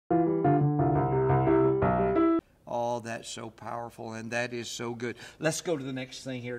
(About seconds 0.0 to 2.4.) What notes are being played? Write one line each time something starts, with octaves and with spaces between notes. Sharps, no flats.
E3 F4
G3
D3 F4
D3
C2 F4
C2
C3
C2
C3 E4
G3
B1
G3
E4